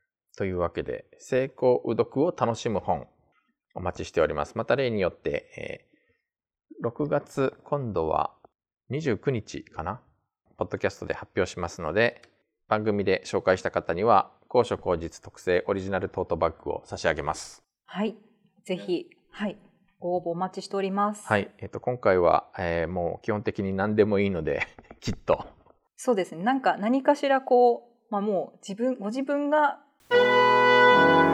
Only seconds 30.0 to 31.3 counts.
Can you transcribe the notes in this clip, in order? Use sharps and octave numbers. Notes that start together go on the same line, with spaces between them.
B2 G#3 B4
F#2 E3 G#3